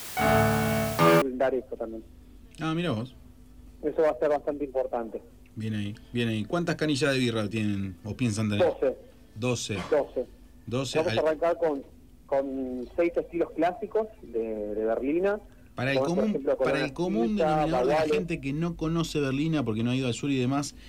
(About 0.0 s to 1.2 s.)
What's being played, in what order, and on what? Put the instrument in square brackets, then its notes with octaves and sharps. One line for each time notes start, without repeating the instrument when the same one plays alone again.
[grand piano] A1 D2 F#5
[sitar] E2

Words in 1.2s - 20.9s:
brindar eso también. Ah, mira vos. Eso va a ser bastante importante. Bien ahí, bien ahí. ¿Cuántas canillas de birra tienen o piensan tener? 12. 12. 12. 12. Vamos a arrancar con, con seis estilos clásicos de, de Berlina. Para el por común, ejemplo, para el común denominador de la gente que no conoce Berlina porque no ha ido al sur y demás